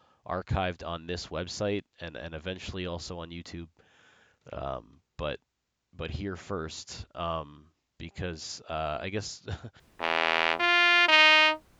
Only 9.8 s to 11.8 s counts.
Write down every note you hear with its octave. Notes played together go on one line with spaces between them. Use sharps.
E2
F4
D#4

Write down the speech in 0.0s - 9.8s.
archived on this website and, and eventually also on YouTube. Um, but but here first, um, because uh, I guess